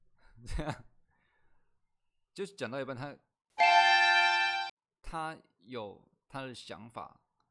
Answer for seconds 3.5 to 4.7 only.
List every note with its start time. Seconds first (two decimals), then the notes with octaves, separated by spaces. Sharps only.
3.60 F4 F5 G5 A5 E7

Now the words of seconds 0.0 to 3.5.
这样，就讲到一半，他